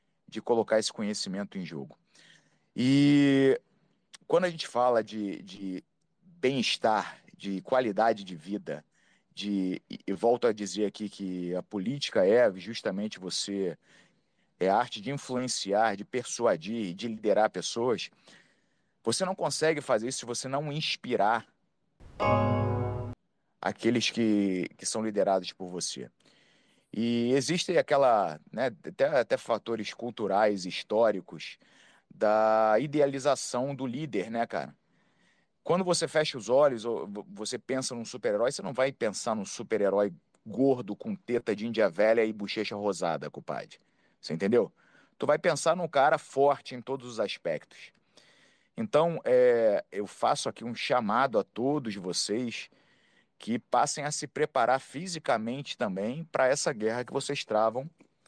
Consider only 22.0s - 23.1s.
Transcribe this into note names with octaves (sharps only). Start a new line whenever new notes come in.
C2 G#2 B2 G#3 C#5